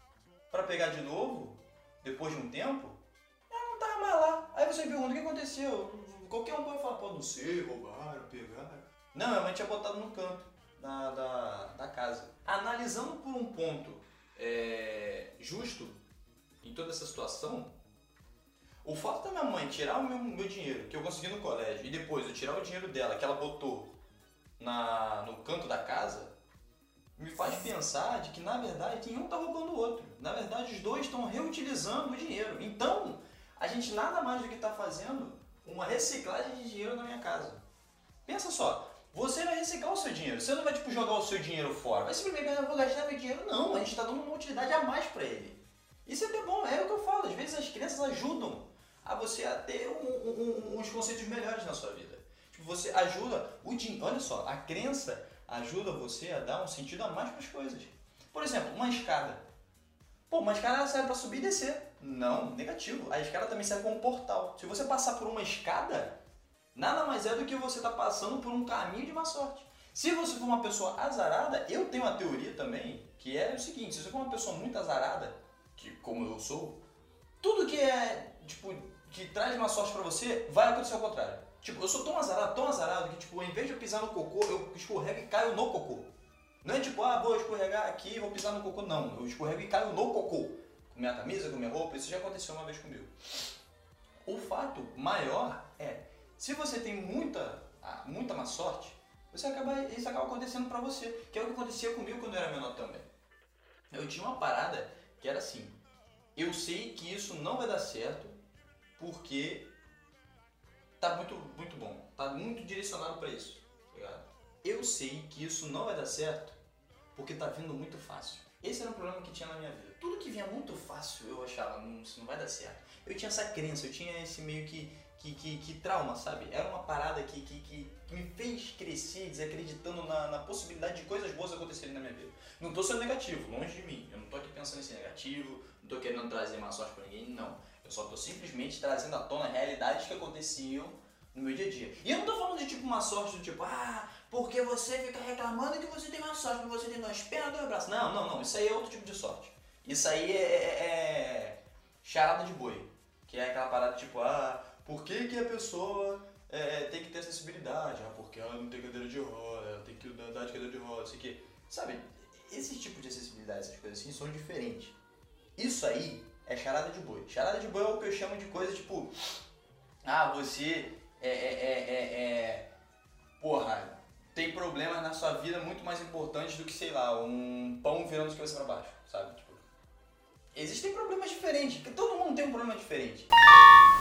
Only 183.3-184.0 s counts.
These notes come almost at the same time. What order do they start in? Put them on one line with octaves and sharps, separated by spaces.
A#5 A#6 A6 D6 C#6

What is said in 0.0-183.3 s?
para pegar de novo, depois de um tempo, ela não tava mais lá. Aí você me pergunta, o que aconteceu? Qualquer um pode falar, pô, não sei, roubaram, pegaram. Não, minha mãe tinha botado no canto da, da, da casa. Analisando por um ponto é, justo em toda essa situação, o fato da minha mãe tirar o meu, meu dinheiro que eu consegui no colégio e depois eu tirar o dinheiro dela que ela botou na, no canto da casa me faz pensar de que na verdade um está roubando o outro. Na verdade, os dois estão reutilizando o dinheiro. Então, a gente nada mais do que está fazendo uma reciclagem de dinheiro na minha casa. Pensa só, você vai reciclar o seu dinheiro. Você não vai tipo jogar o seu dinheiro fora. Vai simplesmente eu vou gastar meu dinheiro. Não, a gente está dando uma utilidade a mais para ele. Isso é até bom, é o que eu falo. Às vezes as crianças ajudam a você a ter um, um, uns conceitos melhores na sua vida. Tipo, você ajuda o dinheiro. Olha só, a crença ajuda você a dar um sentido a mais para as coisas. Por exemplo, uma escada. Pô, uma escada serve para subir e descer. Não, negativo. A escada também serve como um portal. Se você passar por uma escada, nada mais é do que você estar tá passando por um caminho de má sorte. Se você for uma pessoa azarada, eu tenho uma teoria também, que é o seguinte, se você for uma pessoa muito azarada, que como eu sou, tudo que é, tipo, que traz uma sorte para você, vai acontecer ao contrário. Tipo, eu sou tão azarado, tão azarado, que tipo, em vez de eu pisar no cocô, eu escorrego e caio no cocô. Não é tipo, ah, vou escorregar aqui vou pisar no cocô. Não, eu escorrego e caio no cocô. Com minha camisa, com minha roupa, isso já aconteceu uma vez comigo. O fato maior é, se você tem muita, muita má sorte, você acaba, isso acaba acontecendo pra você. Que é o que acontecia comigo quando eu era menor também. Eu tinha uma parada que era assim, eu sei que isso não vai dar certo porque tá muito, muito bom, tá muito direcionado pra isso, tá? Eu sei que isso não vai dar certo porque tá vindo muito fácil. Esse era um problema que tinha na minha vida. Tudo que vinha muito fácil eu achava, não, isso não vai dar certo. Eu tinha essa crença, eu tinha esse meio que, que, que, que trauma, sabe? Era uma parada que, que, que, que me fez crescer desacreditando na, na possibilidade de coisas boas acontecerem na minha vida. Não tô sendo negativo, longe de mim. Eu não tô aqui pensando em ser negativo, não tô querendo trazer má sorte pra ninguém, não. Eu só tô simplesmente trazendo à tona realidades que aconteciam no meu dia a dia. E eu não tô falando de tipo uma sorte do tipo, ah, porque você fica reclamando que você tem uma sorte, porque você tem duas pernas, dois braços. Não, não, não. Isso aí é outro tipo de sorte. Isso aí é, é, é charada de boi. Que é aquela parada tipo, ah, por que, que a pessoa é, tem que ter acessibilidade? Ah, porque ela não tem cadeira de roda, ela tem que andar de cadeira de roda, sei que. Sabe, esse tipo de acessibilidade, essas coisas assim, são diferentes. Isso aí é charada de boi. Charada de boi é o que eu chamo de coisa tipo, ah, você é, é, é, é, é porra, tem problemas na sua vida muito mais importantes do que, sei lá, um pão virando de cabeça pra baixo, sabe? Tipo, existem problemas diferentes, porque todo mundo tem um problema diferente.